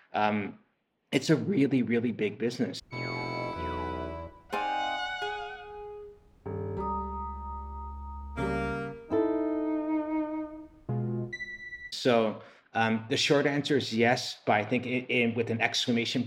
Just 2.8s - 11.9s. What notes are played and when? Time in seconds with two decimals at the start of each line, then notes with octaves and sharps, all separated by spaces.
2.93 F1 B2 E4 C#7
3.56 B1 E2 B4
4.53 C4 D#4 D5 F5 F#5 G#5
5.22 G#4
6.46 D#1 G2
6.77 C#2 G3 A#5 D#6
8.37 C#3 G3 A#3
9.10 C4 D#4 E4 A4
10.89 B2 G#3 F4
11.33 B6